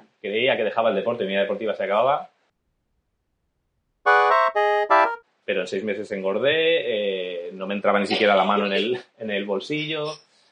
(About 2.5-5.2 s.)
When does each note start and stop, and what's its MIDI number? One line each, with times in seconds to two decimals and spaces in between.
4.06 4.30 68
4.06 4.30 71
4.06 4.30 74
4.06 4.30 78
4.06 4.30 85
4.30 4.48 72
4.30 4.48 76
4.30 4.48 82
4.30 4.48 85
4.55 4.83 68
4.55 4.83 75
4.90 5.04 64
4.90 5.04 67
4.90 5.04 74
4.90 5.04 76
4.90 5.04 77
4.90 5.04 81
5.05 5.14 70